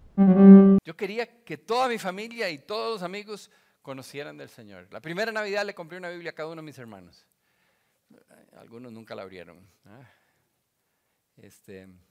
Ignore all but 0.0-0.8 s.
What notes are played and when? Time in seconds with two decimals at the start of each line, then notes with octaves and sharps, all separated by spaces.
0.17 G3
0.27 F#3
0.36 G3